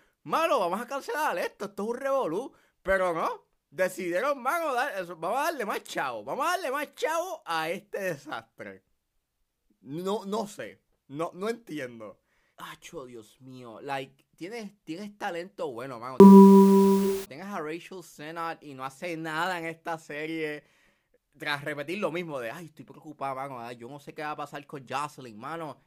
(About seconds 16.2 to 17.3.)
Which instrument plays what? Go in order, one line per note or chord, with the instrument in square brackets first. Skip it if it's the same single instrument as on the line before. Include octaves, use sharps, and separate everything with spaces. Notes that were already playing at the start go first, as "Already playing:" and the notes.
Already playing: [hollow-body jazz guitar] G3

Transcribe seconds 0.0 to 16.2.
malo, vamos a cancelar esto, esto es un revolú. Pero no, decidieron, vamos a darle más chavo, vamos a darle más chavo a este desastre. No, no sé. No, no entiendo. Acho, Dios mío. Like, tienes, tienes talento bueno, mano.